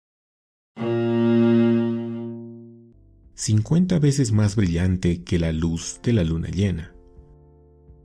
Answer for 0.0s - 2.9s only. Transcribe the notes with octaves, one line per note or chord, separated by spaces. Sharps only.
A#2 A#3